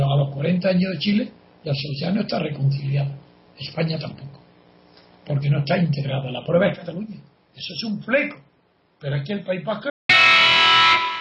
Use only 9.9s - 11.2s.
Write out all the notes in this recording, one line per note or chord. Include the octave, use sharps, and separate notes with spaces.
E4 F#4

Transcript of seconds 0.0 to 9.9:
a los 40 años de Chile la sociedad no está reconciliada. España tampoco, porque no está integrada. La prueba es Cataluña. Eso es un fleco. Pero es que el País Vasco